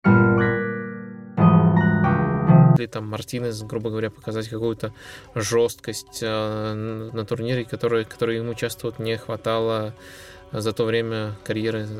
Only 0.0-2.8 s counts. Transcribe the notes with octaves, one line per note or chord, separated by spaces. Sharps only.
G1 A#2 G3 F6 C#7
D6 F#6 G#6 A#6 B6
E1 G#2 F3 G3 D#5
A#5 F#6
C#2 C#4 G5 D6
C3 D#3 F3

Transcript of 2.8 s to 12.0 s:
ли там Мартинес, грубо говоря, показать какую-то жесткость э, на турнире, которой, которой ему часто вот не хватало за то время карьеры,